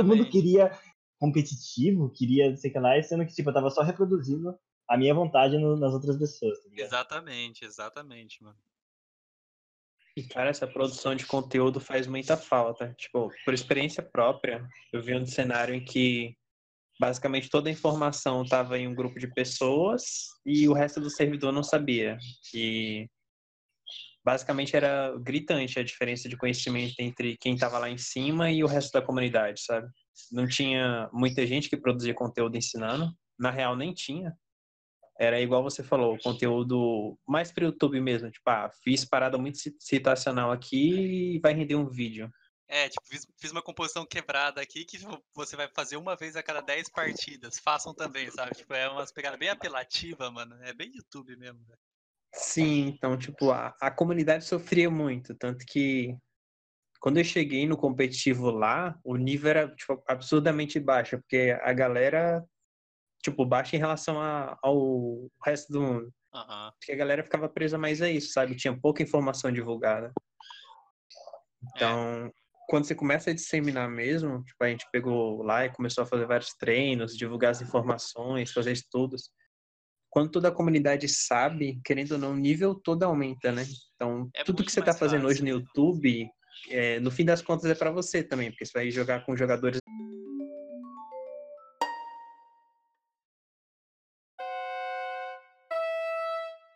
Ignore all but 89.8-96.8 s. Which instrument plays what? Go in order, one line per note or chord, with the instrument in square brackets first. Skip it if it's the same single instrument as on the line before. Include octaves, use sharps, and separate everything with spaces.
[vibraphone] A3
G4
G4
C#4
D5
D5
B3
C#6
A5
C5
D5
E6
[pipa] A#5
[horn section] C5 F#5
E5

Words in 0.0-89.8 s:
todo mundo queria competitivo, queria não sei o que lá, sendo que, tipo, eu tava só reproduzindo a minha vontade no, nas outras pessoas. Tá exatamente, exatamente, mano. E, cara, essa produção de conteúdo faz muita falta. Tipo, por experiência própria, eu vi um cenário em que basicamente toda a informação estava em um grupo de pessoas e o resto do servidor não sabia. E basicamente era gritante a diferença de conhecimento entre quem estava lá em cima e o resto da comunidade, sabe? Não tinha muita gente que produzia conteúdo ensinando, na real nem tinha. Era igual você falou, conteúdo mais para o YouTube mesmo, tipo, ah, fiz parada muito situacional aqui e vai render um vídeo. É, tipo, fiz, uma composição quebrada aqui que você vai fazer uma vez a cada 10 partidas. Façam também, sabe? Tipo, é umas pegadas bem apelativa, mano. É bem YouTube mesmo, velho. Sim, então, tipo, a, a comunidade sofria muito. Tanto que quando eu cheguei no competitivo lá, o nível era, tipo, absurdamente baixo. Porque a galera, tipo, baixa em relação a, ao resto do mundo. Uhum. Porque a galera ficava presa mais a isso, sabe? Tinha pouca informação divulgada. Então, é quando você começa a disseminar mesmo, tipo, a gente pegou lá e começou a fazer vários treinos, divulgar as informações, fazer estudos. Quando toda a comunidade sabe, querendo ou não, o nível todo aumenta, né? Então, é tudo que você está fazendo hoje no YouTube, é, no fim das contas é para você também, porque você vai jogar com jogadores